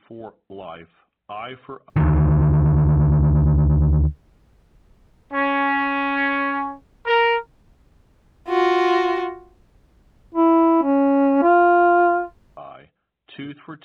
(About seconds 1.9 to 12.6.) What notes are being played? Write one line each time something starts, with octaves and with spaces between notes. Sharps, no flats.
D2 D3 D#3
C#4
A#4
F4 F#4
E4
C#4
F4